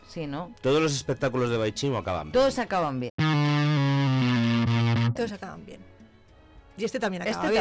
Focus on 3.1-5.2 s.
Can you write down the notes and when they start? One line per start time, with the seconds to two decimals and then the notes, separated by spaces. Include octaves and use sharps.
3.19 D#3
3.33 D3
3.77 C#3
4.07 C3
4.21 B2
4.36 A#2
4.66 A#2
4.96 A#2